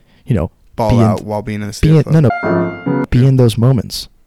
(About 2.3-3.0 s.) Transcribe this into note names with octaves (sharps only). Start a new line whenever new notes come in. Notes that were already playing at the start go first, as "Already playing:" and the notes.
Already playing: F5
G#1 F#2 F3 A3
C#3 F#3 B3